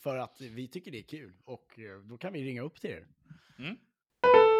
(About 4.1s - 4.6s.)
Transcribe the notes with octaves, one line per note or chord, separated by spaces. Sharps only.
B4
A4